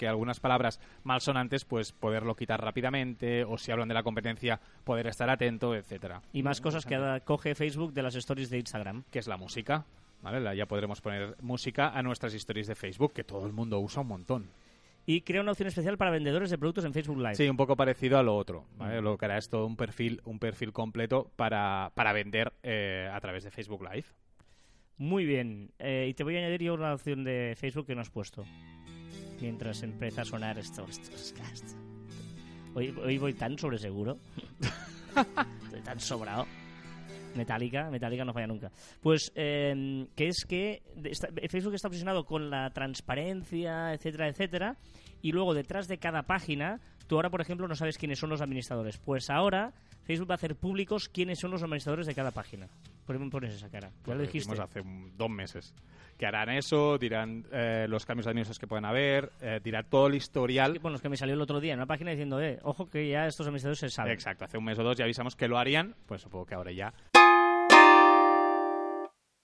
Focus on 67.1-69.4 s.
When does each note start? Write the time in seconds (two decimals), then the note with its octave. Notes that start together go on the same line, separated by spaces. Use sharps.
67.15 F4 G#5 C#6 D#6
67.70 D#4 F4 G4 D5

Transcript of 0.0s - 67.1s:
que algunas palabras malsonantes pues poderlo quitar rápidamente o si hablan de la competencia poder estar atento, etcétera. Y más cosas que coge Facebook de las stories de Instagram. que es la música. ¿Vale? Ya podremos poner música a nuestras stories de Facebook, que todo el mundo usa un montón. Y crea una opción especial para vendedores de productos en Facebook Live. Sí, un poco parecido a lo otro. ¿vale? Lo que hará es todo un perfil, un perfil completo para, para vender eh, a través de Facebook Live. Muy bien. Eh, y te voy a añadir yo una opción de Facebook que no has puesto. Mientras empieza a sonar esto. esto, esto, esto. Hoy, hoy voy tan sobre seguro. Estoy tan sobrado. Metálica, Metálica no falla nunca. Pues eh, que es que está- Facebook está obsesionado con la transparencia, etcétera, etcétera, y luego detrás de cada página, tú ahora, por ejemplo, no sabes quiénes son los administradores. Pues ahora Facebook va a hacer públicos quiénes son los administradores de cada página. ¿Por qué me pones esa cara? Ya lo dijiste. dijimos hace dos meses. Que harán eso, dirán eh, los cambios administrativos que pueden haber, eh, dirá todo el historial. Bueno, es que me salió el otro día en una página diciendo, eh, ojo que ya estos administradores se saben. Exacto, hace un mes o dos ya avisamos que lo harían, pues supongo que ahora ya